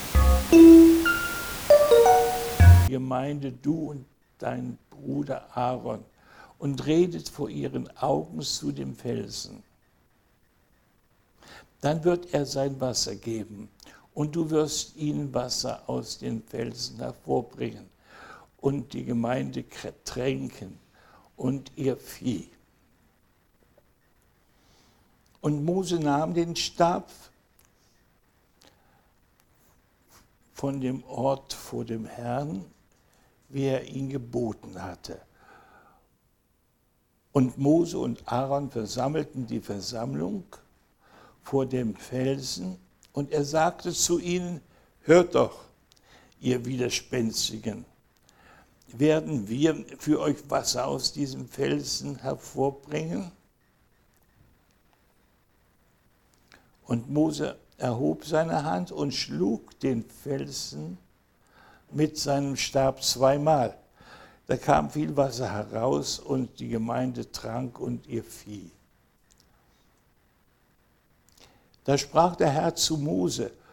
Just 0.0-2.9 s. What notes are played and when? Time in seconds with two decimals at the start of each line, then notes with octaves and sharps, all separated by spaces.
0.15 C2
0.53 E4
1.06 F6
1.70 D5
1.91 A#4
2.06 F#5
2.60 F2